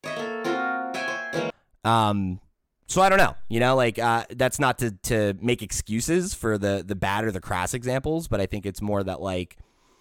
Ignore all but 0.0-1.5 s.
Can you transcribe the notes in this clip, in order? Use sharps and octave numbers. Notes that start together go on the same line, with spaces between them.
C#5 D#5 E5
A#3 A4
C4 F4 F#4 A#4
C#5 E5 G5 G#5
C5
C#3 E3 G#3 A#3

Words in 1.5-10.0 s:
um, so I don't know, you know, like uh, that's not to to make excuses for the the bad or the crass examples, but I think it's more that like